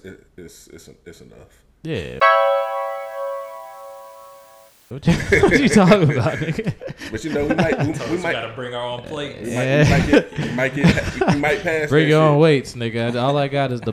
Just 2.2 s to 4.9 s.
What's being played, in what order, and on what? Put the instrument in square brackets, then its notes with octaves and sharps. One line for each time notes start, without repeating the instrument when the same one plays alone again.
[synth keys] C#5 E5 G5 B5 C#6